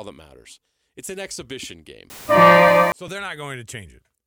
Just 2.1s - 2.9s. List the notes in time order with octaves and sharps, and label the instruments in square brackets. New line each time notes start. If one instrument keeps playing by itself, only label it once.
[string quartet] F3 D#4 [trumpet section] D5